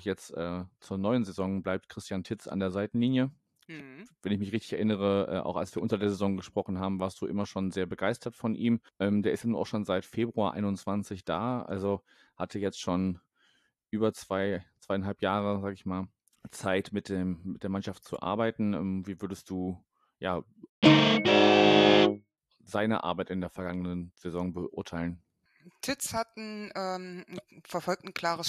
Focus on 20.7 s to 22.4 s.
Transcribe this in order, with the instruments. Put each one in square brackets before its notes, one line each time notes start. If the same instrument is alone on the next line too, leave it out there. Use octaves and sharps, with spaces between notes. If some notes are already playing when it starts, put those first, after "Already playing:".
[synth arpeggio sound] D3 D#4 C5 [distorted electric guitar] A3 A#4
[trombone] G#2 [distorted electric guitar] F#4 D5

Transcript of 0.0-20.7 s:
jetzt äh, zur neuen Saison bleibt Christian Titz an der Seitenlinie. Mhm. Wenn ich mich richtig erinnere, äh, auch als wir unter der Saison gesprochen haben, warst du immer schon sehr begeistert von ihm. Ähm, der ist ja nun auch schon seit Februar 21 da, also hatte jetzt schon über zwei, zweieinhalb Jahre, sag ich mal, Zeit mit dem, mit der Mannschaft zu arbeiten. Ähm, wie würdest du, ja,